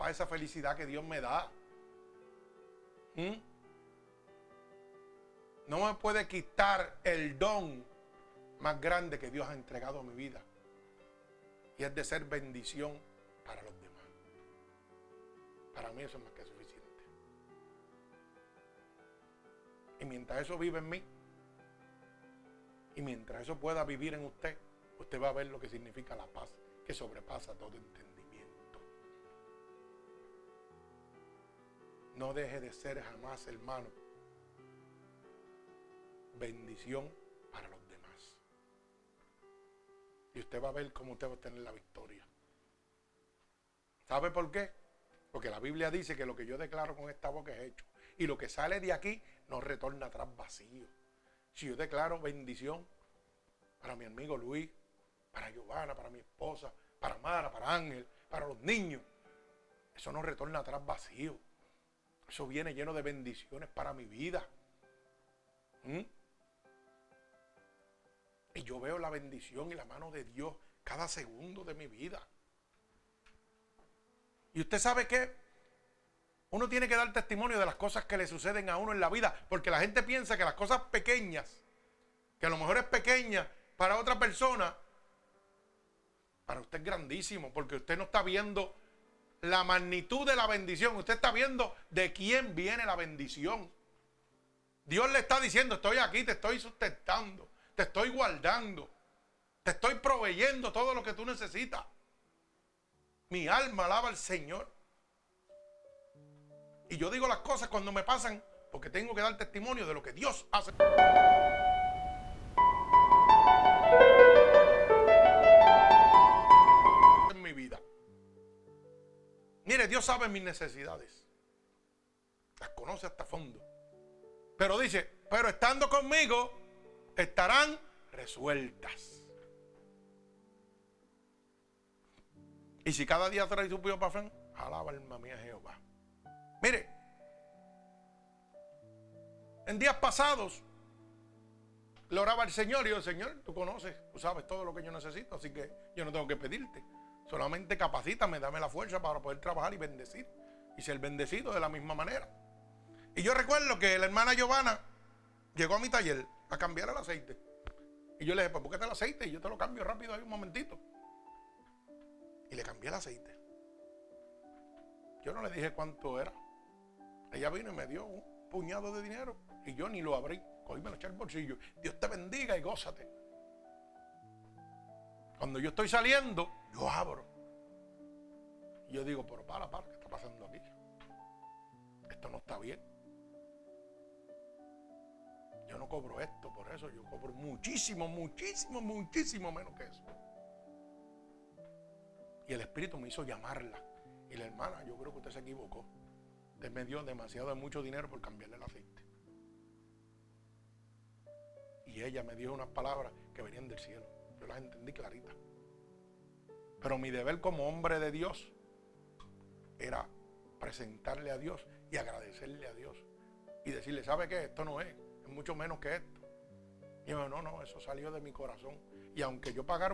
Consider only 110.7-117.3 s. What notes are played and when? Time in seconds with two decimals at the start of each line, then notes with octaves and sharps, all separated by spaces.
110.80 D5
110.98 F#5
111.16 F#5
112.58 B5
112.93 B5
113.11 B5
113.29 A5
113.47 F#5
113.65 F#5
113.83 E5
113.92 B4
114.00 C5
114.19 B4
114.35 D5
114.54 D5
114.90 A4
115.07 E5
115.25 F#5
115.43 E5
115.61 A5
115.67 G5
115.91 A5
116.14 B5
116.50 B5
116.68 B5
116.85 C6
117.03 B5